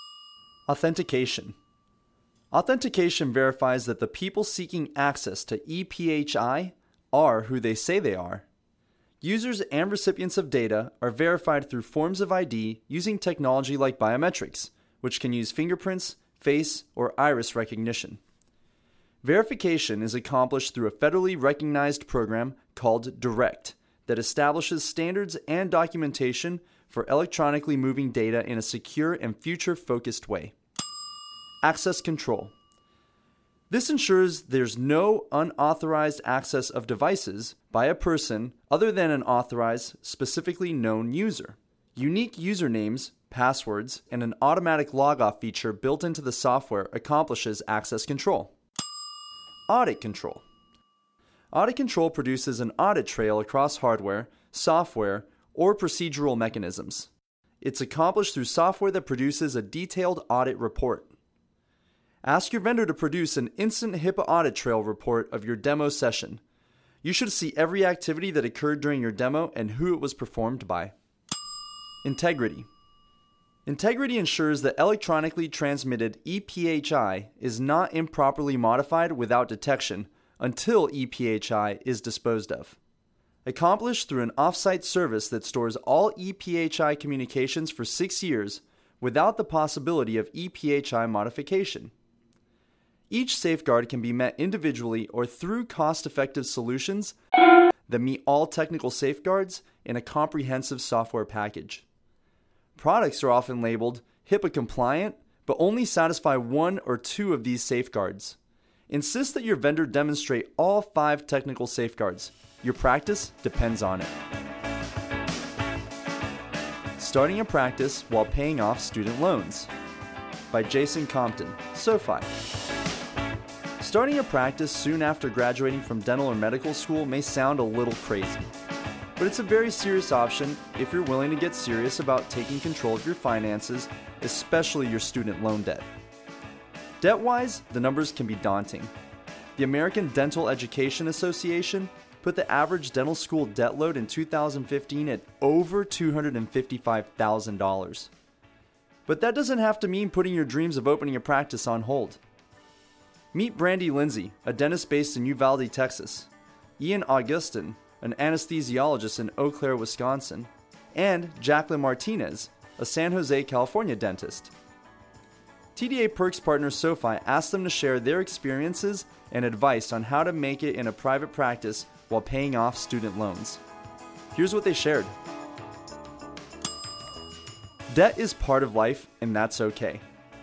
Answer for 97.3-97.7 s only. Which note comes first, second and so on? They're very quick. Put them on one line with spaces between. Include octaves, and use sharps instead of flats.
F#5 E4 F4